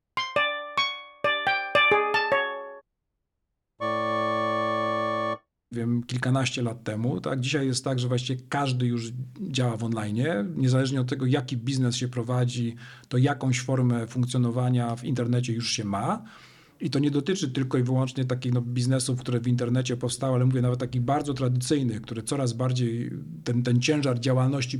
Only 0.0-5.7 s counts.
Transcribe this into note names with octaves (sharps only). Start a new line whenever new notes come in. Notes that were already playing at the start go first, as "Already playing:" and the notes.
C6
D5
C#6
D5
G5
D5
G#4
A5
C#5
A2 D5 C#6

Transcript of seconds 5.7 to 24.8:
wiem, kilkanaście lat temu. Tak? Dzisiaj jest tak, że właściwie każdy już działa w online. Niezależnie od tego, jaki biznes się prowadzi, to jakąś formę funkcjonowania w internecie już się ma. I to nie dotyczy tylko i wyłącznie takich no, biznesów, które w internecie powstały, ale mówię nawet takich bardzo tradycyjnych, które coraz bardziej ten, ten ciężar działalności